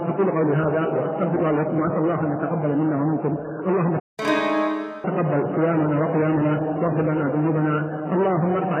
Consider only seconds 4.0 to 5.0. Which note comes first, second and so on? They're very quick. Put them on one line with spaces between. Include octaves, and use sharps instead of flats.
A3 D4 G#3 D#4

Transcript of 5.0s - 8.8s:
تقبل صيامنا وقيامنا واغفر لنا ذنوبنا. اللهم ارفع